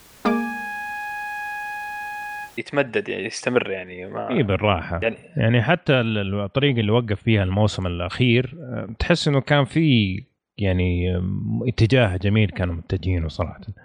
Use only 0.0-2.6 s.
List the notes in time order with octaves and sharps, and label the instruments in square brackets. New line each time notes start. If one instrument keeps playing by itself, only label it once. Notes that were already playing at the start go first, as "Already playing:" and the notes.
[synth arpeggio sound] G#3 A#3 D6 [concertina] G#5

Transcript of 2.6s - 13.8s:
يتمدد يعني يستمر يعني ما اي بالراحة يعني يعني حتى ال- الطريقة اللي وقف فيها الموسم الأخير آه، تحس إنه كان في يعني اتجاه جميل كانوا متجهينه صراحة